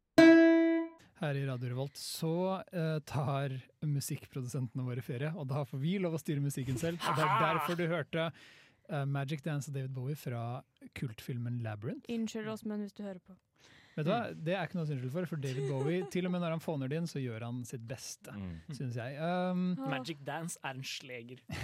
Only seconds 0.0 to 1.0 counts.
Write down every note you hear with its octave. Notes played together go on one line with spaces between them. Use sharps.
E4